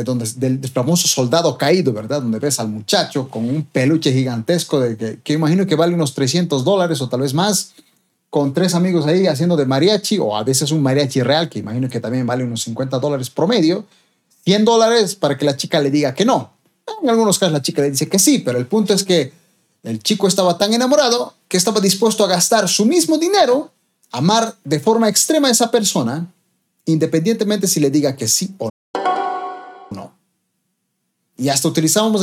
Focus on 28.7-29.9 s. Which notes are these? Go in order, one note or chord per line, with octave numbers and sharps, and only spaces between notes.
G3
F#4
G4